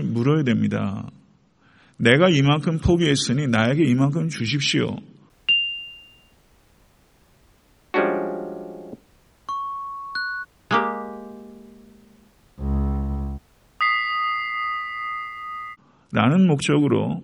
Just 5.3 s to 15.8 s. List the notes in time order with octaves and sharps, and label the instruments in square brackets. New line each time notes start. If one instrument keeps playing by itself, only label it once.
[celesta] F7
[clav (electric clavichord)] F3 G3 G#3 C#4 D4 F#4
[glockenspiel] C#6
F#6
[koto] G#3 A#3 G4
[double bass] C#2
[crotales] D#6 B6 C7